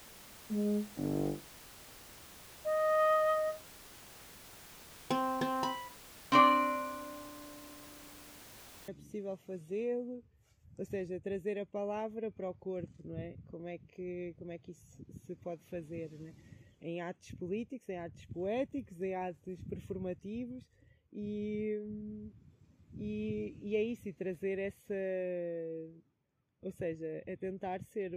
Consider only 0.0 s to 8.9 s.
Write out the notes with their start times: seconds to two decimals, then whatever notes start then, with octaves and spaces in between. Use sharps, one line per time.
0.50 G#3
0.97 G1
2.65 D#5
5.11 C4
5.41 C4
5.63 B5
6.32 C4 D4 D5